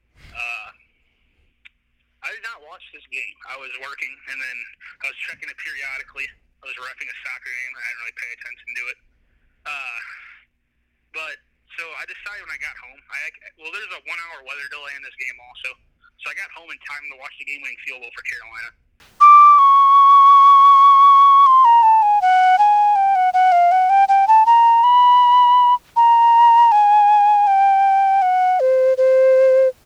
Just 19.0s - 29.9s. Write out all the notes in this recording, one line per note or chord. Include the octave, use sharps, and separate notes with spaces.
D6
C#6
C6
A#5
A5
G#5
F#5
G#5
G5
F#5
F#5
F5
F#5
G5
G5
A5
A#5
B5
A#5
G#5
G5
F#5
C5
C5